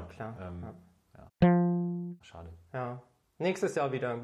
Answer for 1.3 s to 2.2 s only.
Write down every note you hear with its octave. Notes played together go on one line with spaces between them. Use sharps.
F3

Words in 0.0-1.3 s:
Klar. Ähm, Ja.